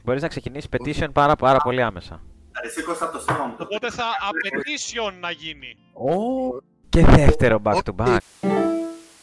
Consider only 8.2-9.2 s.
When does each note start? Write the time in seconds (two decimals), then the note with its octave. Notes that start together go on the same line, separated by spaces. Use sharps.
8.43 G3
8.50 A4
8.56 E4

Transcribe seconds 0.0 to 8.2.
Μπορείς να ξεκινήσεις petition πάρα, πάρα πολύ άμεσα. εσύ Κώστα από το στόμα μου. το Οπότε θα απαιτήσεων να γίνει. Ω, Και δεύτερο back to Όχι, back.